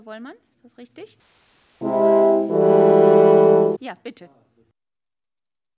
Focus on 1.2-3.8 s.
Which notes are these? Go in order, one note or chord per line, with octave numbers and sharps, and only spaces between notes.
C3 G#3 E4
E3 G3 G#3 F#4 A4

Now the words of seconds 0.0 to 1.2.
Wollmann. Ist das richtig?